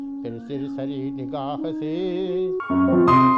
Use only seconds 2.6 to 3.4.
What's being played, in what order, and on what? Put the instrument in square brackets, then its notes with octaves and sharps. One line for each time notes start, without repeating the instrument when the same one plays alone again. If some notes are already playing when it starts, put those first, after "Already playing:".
Already playing: [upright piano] C#6 F6
[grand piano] F#2
F3 C4
[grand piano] C3 [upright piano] C6 D#6